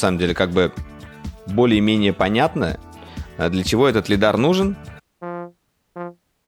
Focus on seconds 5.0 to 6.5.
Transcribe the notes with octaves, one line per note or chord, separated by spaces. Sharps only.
F3
F3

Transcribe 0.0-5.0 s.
самом деле, как бы более-менее понятно, для чего этот лидар нужен.